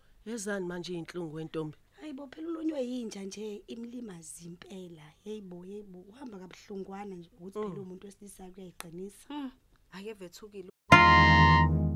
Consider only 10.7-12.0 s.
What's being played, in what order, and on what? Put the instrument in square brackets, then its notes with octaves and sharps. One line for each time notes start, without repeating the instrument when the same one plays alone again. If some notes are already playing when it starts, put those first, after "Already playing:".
[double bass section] E2 D#3 G#3 [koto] F4 [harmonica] A#5 C6